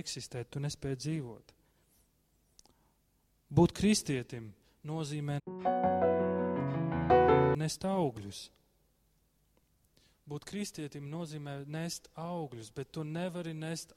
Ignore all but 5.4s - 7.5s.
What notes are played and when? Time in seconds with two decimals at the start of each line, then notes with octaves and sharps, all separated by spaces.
5.47 F#3
5.65 B3 C#5 F#5
5.83 F#2 C#5 F#5
6.01 E4 B4 E5
6.19 F#3
6.38 B3
6.56 C#3
6.74 E3
6.92 E2
7.10 E2 F#4 B4
7.28 C#3 A4